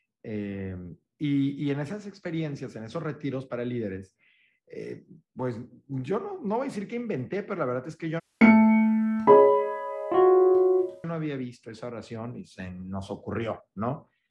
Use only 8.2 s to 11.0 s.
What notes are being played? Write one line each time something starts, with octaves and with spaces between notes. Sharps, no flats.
A3 C#7
G#4 C#5 D#5 B5
F4 F#4